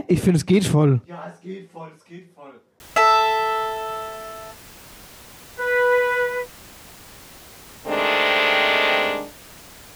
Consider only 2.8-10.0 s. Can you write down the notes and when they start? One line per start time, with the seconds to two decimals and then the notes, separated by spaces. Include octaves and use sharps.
2.96 A4 E5
5.59 B4
7.87 C3 D#3 G#3 A3 C4 D4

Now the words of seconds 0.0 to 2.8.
Ich finde, es geht voll. Ja, es geht voll, es geht voll.